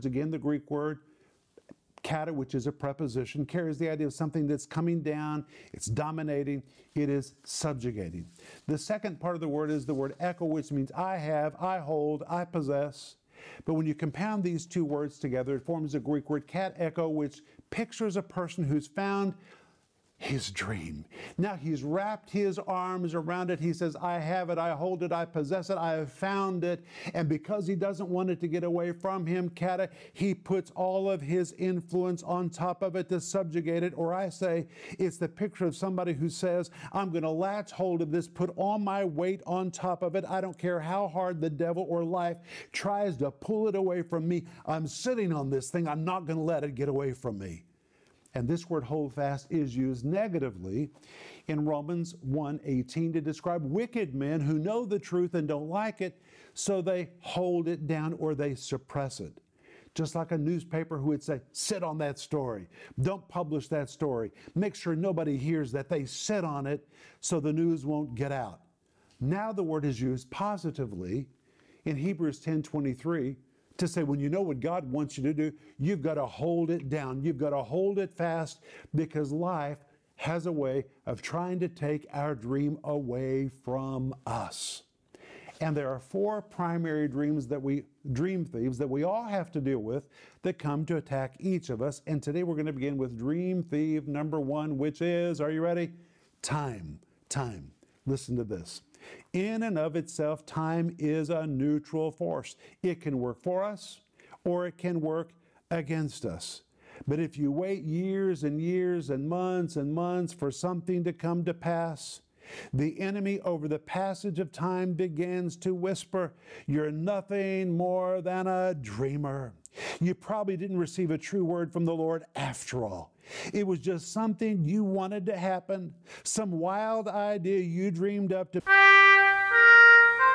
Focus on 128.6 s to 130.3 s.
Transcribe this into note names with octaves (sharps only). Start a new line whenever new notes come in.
G4
A#4
C5